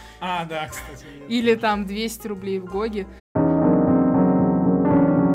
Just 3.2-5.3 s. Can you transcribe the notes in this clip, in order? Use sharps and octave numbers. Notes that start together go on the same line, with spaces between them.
E2 C#4 D#4
D#4
C#3 F#3 A#3 C4 D4
E2 C4
C#3 F#3 A#3
E2
C#3 F#3 A#3
D4
E2 C#4
C#4
C#3 F#3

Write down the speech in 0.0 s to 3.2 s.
А, да, кстати. Или там 200 рублей в GOG е.